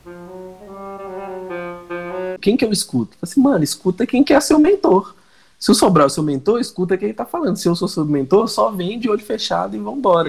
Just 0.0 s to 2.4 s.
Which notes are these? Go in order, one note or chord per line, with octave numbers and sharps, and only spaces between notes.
F3
F#3
G#3
G3
G3
F#3
G3
F#3
F3
F3
F#3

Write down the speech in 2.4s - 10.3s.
Quem que eu escuto? Eu assim, mano, escuta quem quer ser o mentor. Se o Sobral é o seu mentor, escuta quem ele tá falando. Se eu sou seu mentor, só vem de olho fechado e vambora.